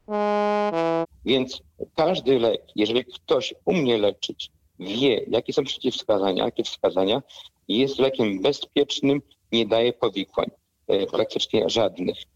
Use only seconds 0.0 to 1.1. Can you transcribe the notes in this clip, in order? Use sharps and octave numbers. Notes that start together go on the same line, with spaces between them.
G#3
E3